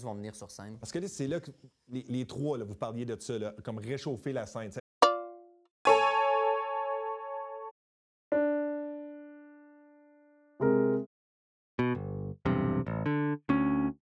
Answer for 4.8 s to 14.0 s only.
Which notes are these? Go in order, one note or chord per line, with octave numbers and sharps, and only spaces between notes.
F4 D5
A4 C#5 G#5
D4
C3 G#3 A#4
B2
G1
B1 E2 G2 C3
A1
D3
D2 C#4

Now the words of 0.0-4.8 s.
vont venir sur scène. Parce que c'est là que les, trois, là, vous parliez de ça, comme réchauffer la scène.